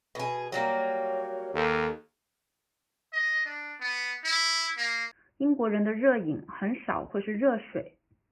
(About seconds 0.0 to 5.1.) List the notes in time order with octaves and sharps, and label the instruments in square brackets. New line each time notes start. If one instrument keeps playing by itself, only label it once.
[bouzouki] B2 G#4
[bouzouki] F#3 G3 A#3 [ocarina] C#5
[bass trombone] D#2 [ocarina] A4
[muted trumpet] D#5
D4
B3
E4
A#3